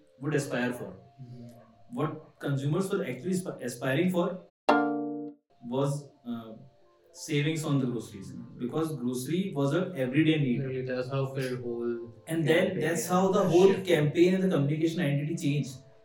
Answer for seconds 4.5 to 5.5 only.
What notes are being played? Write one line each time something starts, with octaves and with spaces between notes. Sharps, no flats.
D3 A#3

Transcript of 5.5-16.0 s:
was uh, savings on the groceries because grocery was a everyday need Really, that's how फिर whole and then that's how the whole shift. campaign and the communication identity changed